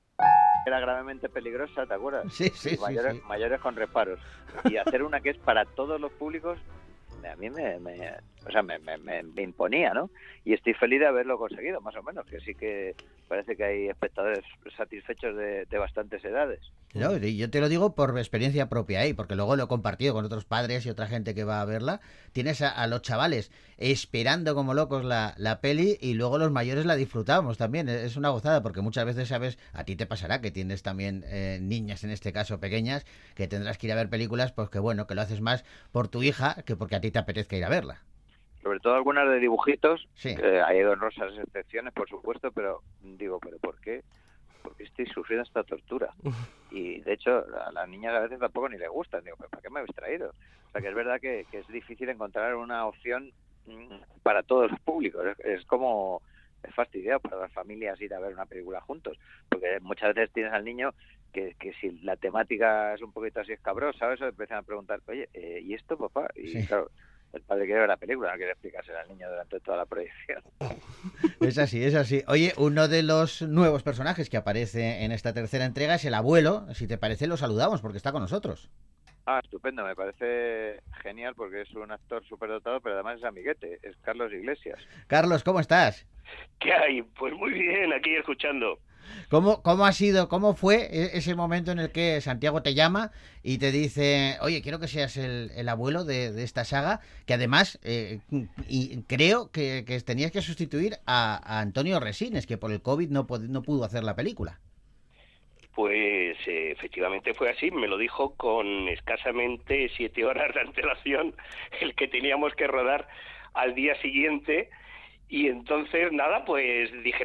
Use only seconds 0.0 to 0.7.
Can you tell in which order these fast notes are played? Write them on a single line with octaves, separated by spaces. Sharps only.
F#5 G#5 A5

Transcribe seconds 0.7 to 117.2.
era gravemente peligrosa, ¿te acuerdas? Sí, sí, mayores, sí. mayores con reparos. Y hacer una que es para todos los públicos, a mí me, me- o sea, me, me- imponía, ¿no? Y estoy feliz de haberlo conseguido, más o menos, que sí que parece que hay espectadores satisfechos de, de bastantes edades. No, yo te lo digo por experiencia propia, ¿eh? porque luego lo he compartido con otros padres y otra gente que va a verla. Tienes a, los chavales esperando como locos la, peli y luego los mayores la disfrutamos también. Es una gozada porque muchas veces, sabes, a ti te pasará que tienes también eh, niñas, en este caso pequeñas, que tendrás que ir a ver películas, pues que bueno, que lo haces más por tu hija que porque a ti te apetezca ir a verla. Sobre todo algunas de dibujitos, Sí. que hay honrosas excepciones, por supuesto, pero digo, ¿pero por qué? ¿Por qué estoy sufriendo esta tortura? Y de hecho, a las niñas a veces tampoco ni les gustan. Digo, ¿pero para qué me habéis traído? O sea, que es verdad que, que es difícil encontrar una opción mm, para todos los públicos. Es, es como es fastidiado para las familias ir a ver una película juntos, porque muchas veces tienes al niño que, que si la temática es un poquito así escabrosa, eso empiezan a preguntar, oye, eh, ¿y esto, papá? Y Sí. claro, el padre quiere ver la película, no quiere explicársela al niño durante toda la proyección. Es así, es así. Oye, uno de los nuevos personajes que aparece en esta tercera entrega es el abuelo. Si te parece, lo saludamos porque está con nosotros. Ah, estupendo, me parece genial porque es un actor superdotado, pero además es amiguete, es Carlos Iglesias. Carlos, ¿cómo estás? ¿Qué hay? Pues muy bien, aquí escuchando. ¿Cómo, ¿Cómo ha sido, cómo fue e- ese momento en el que Santiago te llama y te dice, oye, quiero que seas el, el abuelo de, de esta saga, que además eh, y creo que, que tenías que sustituir a, Antonio Resines, que por el COVID no, no pudo hacer la película. Pues efectivamente fue así, me lo dijo con escasamente siete horas de antelación el que teníamos que rodar al día siguiente y entonces nada, pues dije